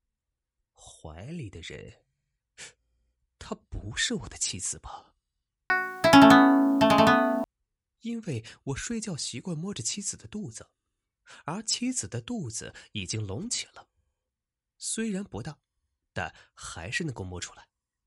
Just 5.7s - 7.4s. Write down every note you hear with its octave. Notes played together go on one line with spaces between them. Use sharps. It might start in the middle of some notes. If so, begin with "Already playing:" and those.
Already playing: F#4
E4
C#4
A3
B3
A3
G#3
A3
B3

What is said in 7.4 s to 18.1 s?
因为我睡觉习惯摸着妻子的肚子，而妻子的肚子已经隆起了，虽然不大，但还是能够摸出来。